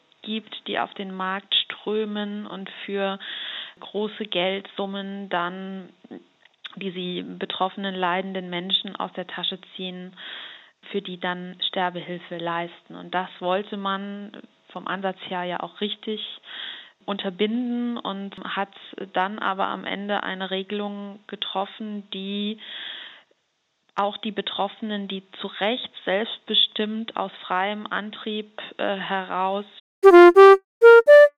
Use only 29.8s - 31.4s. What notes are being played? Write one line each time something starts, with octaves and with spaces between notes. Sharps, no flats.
G4
F4
G4
A#4
D5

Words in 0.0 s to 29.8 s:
gibt, die auf den Markt strömen und für große Geldsummen dann die sie betroffenen leidenden Menschen aus der Tasche ziehen für die dann Sterbehilfe leisten. Und das wollte man vom Ansatz her ja auch richtig unterbinden und hat dann aber am Ende eine Regelung getroffen, die auch die Betroffenen, die zu Recht selbstbestimmt aus freiem Antrieb äh, heraus